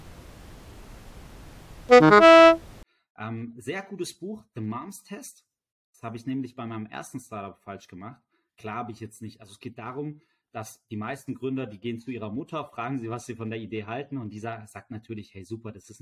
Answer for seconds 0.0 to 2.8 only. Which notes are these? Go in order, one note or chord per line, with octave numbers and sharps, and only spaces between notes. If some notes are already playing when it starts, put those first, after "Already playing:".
B3
D#3
G#3
E4